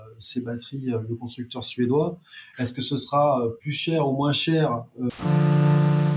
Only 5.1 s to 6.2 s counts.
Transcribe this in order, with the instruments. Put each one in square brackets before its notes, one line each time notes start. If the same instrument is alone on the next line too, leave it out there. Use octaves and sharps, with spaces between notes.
[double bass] D3 F3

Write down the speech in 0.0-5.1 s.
ces batteries, euh, le constructeur suédois? Est-ce que ce sera plus cher ou moins cher